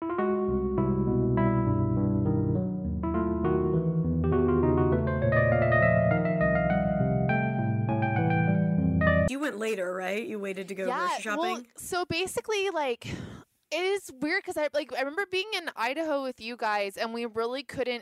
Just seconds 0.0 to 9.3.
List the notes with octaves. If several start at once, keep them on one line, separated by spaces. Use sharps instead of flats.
E4
F4
G#3 F#4
C2
C2 E4
B2
G3 E4
G2
G2
D#3
F#3
D#2
E4
A3 F4
D#3 F#4
E3
E2
G4
E2 F#4
F4
C#3 D#4
F#4
A3 B4
C5
A#2 C#5
D#5
D5
A#2 F5
E5
D#5
F3 E5
D#3 F5
E5
C2 D#5
F5
G3 F#5
C3
A3 G5
A2
A2 G#5
G5
E3 F#5
G5
G3
F2
D#5
D5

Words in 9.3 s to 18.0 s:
You went later, right? You waited to go grocery shopping. Well, so basically, like, it is weird because I like I remember being in Idaho with you guys, and we really couldn't.